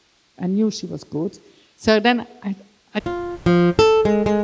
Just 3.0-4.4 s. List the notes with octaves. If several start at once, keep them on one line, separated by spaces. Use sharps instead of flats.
F4
F3
A4
G#3
G#3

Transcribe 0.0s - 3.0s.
and knew she was good. So then I, I